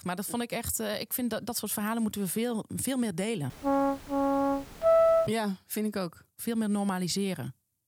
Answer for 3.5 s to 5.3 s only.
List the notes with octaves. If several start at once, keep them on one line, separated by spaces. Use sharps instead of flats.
C#4
C#4
E5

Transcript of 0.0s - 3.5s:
Maar dat vond ik echt, eh, ik vind dat dat soort verhalen moeten we veel, veel meer delen.